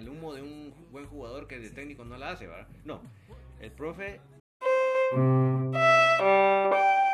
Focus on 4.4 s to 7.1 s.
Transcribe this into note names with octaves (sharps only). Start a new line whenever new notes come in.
C5
C3
E5
G3
G5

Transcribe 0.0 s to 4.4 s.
el humo de un buen jugador que de técnico no la hace, ¿verdad? No, el profe